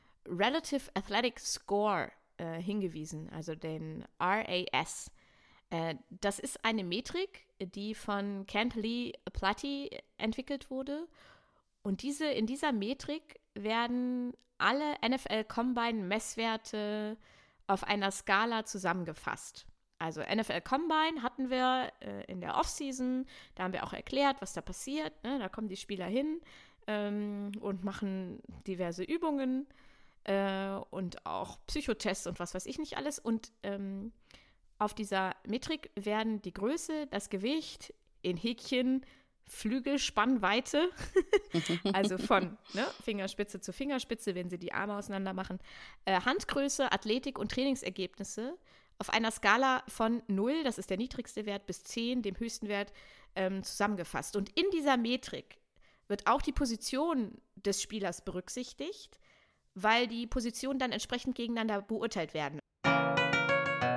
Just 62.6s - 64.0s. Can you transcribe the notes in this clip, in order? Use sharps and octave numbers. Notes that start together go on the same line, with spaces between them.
C#3 E3 A#3 A#4
B4
A#4
C#5
C#5
B2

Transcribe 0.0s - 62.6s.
Relative Athletic Score äh, hingewiesen, also den RAS. Äh, das ist eine Metrik, die von Kent Lee Platy entwickelt wurde. Und diese, in dieser Metrik werden alle NFL Combine Messwerte auf einer Skala zusammengefasst. Also NFL Combine hatten wir äh, in der Offseason, da haben wir auch erklärt, was da passiert. Ne? Da kommen die Spieler hin ähm, und machen diverse Übungen äh, und auch Psychotests und was weiß ich nicht alles. Und ähm, auf dieser Metrik werden die Größe, das Gewicht in Häkchen, Flügelspannweite, also von ne, Fingerspitze zu Fingerspitze, wenn sie die Arme auseinander machen, äh, Handgröße, Athletik und Trainingsergebnisse auf einer Skala von 0, das ist der niedrigste Wert, bis 10, dem höchsten Wert, ähm, zusammengefasst. Und in dieser Metrik wird auch die Position des Spielers berücksichtigt, weil die Positionen dann entsprechend gegeneinander beurteilt werden.